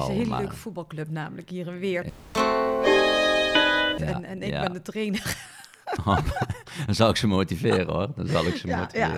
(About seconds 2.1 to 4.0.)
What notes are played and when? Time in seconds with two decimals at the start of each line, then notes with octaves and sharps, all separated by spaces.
2.35 A3 C4 F#4
2.85 D#4 G4 D5 D#5 G#5
3.55 D#4 B4 D5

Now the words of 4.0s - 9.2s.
Ja, en, en ik ja. ben de trainer. dan zal ik ze motiveren hoor. Dan zal ik ze Ja, motiveren.